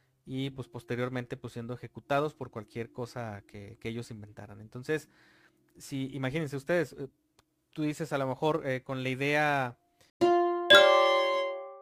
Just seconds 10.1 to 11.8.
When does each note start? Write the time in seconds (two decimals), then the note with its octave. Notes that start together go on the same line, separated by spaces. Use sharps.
10.21 F4
10.70 G4 C#5 D5 A5 C6 F6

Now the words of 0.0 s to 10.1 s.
y pues posteriormente pues siendo ejecutados por cualquier cosa que, ellos inventaran. Entonces, si imagínense ustedes, eh, tú dices a lo mejor con la idea